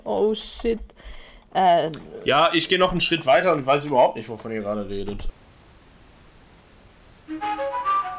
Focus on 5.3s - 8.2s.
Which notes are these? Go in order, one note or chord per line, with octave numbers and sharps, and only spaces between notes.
D#4
G#5
C#5
B5
D6
F#5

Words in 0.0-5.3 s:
Oh shit. Äh, Ja, ich gehe noch einen Schritt weiter und weiß überhaupt nicht, wovon ihr gerade redet.